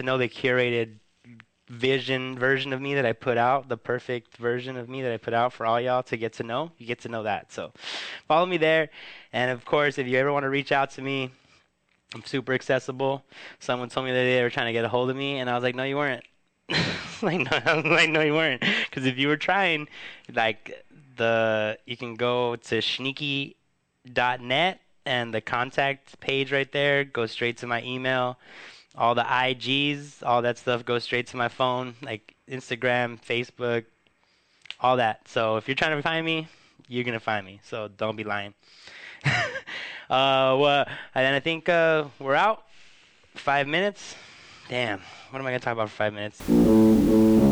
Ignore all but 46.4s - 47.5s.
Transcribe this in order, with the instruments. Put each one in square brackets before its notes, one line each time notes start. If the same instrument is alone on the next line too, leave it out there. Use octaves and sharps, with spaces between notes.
[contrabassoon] A#1
A2
E1
A2
C#2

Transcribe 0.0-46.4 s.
know the curated vision version of me that I put out, the perfect version of me that I put out for all y'all to get to know. You get to know that. So follow me there. And of course, if you ever want to reach out to me, I'm super accessible. Someone told me that they were trying to get a hold of me, and I was like, no, you weren't. like, no, like, no, you weren't. Because if you were trying, like, the you can go to shneaky.net and the contact page right there goes straight to my email all the IGs, all that stuff goes straight to my phone, like Instagram, Facebook, all that. So if you're trying to find me, you're gonna find me. So don't be lying. uh, well, and then I think uh, we're out. Five minutes. Damn. What am I gonna talk about for five minutes?